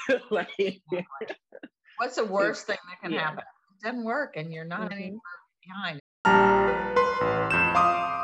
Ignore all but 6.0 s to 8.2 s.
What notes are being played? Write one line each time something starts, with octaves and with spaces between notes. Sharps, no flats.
A#1 G3 A5 A#5 F6
B4
B4 C6
A1
F2 G6 E7
F5 C6 D6 D#6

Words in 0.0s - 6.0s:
like what's the worst thing that can yeah. happen? It doesn't work and you're not mm-hmm. anywhere behind.